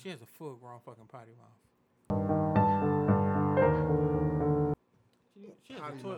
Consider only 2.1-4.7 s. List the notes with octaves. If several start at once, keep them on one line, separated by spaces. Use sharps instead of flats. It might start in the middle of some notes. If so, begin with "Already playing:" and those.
Already playing: G2 D#3
D#3
G2 A5
D3
G2
D3
C5
D#2 A#4
D3
D#2
D3